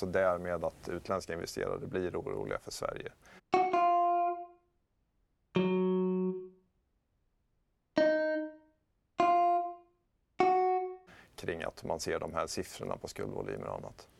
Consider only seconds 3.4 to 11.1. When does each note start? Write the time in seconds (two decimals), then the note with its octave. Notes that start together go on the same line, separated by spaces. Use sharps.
3.54 F#4
3.73 F4
5.56 F#3
7.98 D#4
9.20 F4
10.40 F#4